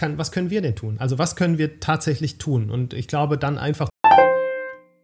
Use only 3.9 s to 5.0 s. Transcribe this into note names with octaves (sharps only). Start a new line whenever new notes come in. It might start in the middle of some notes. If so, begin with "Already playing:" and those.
A5
G5
C5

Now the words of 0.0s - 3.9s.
kann, was können wir denn tun? Also was können wir tatsächlich tun? Und ich glaube, dann einfach